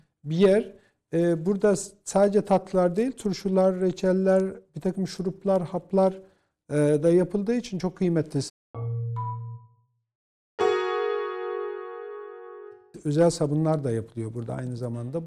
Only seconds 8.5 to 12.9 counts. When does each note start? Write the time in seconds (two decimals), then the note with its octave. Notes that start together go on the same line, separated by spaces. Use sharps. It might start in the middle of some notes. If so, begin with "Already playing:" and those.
8.75 A#2
9.16 B5
10.59 F#4 G#4 A#4